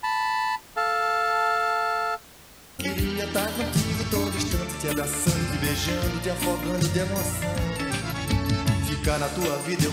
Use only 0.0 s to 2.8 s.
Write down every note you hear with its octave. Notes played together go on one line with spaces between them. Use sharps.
A5 B5
A4 F5 A5